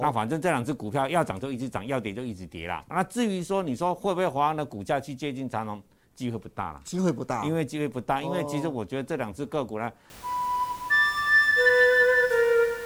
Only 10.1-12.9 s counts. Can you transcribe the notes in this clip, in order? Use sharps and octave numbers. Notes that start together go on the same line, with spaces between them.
B5
D6 A6
B4
A#4